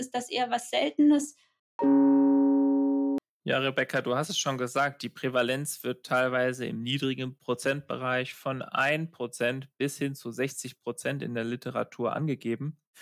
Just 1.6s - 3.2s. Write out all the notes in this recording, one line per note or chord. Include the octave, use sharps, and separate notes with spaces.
C#4 G#4 C#5 A#5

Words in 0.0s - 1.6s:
Ist das eher was Seltenes?